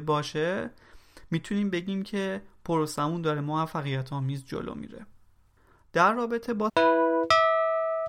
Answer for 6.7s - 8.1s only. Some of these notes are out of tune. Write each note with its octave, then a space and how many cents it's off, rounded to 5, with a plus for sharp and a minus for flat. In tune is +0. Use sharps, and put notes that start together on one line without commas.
E4 +0 B4 -10
E5 -25 D6 +35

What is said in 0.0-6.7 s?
باشه می‌تونیم بگیم که پروسمون داره موفقیت آمیز جلو میره. در رابطه با